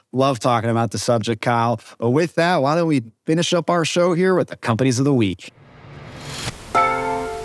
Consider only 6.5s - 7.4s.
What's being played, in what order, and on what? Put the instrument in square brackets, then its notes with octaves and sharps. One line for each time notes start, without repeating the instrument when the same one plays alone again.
[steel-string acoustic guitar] C3 [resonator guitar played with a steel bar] A4 [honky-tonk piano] F5 A5 C#7 [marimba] E6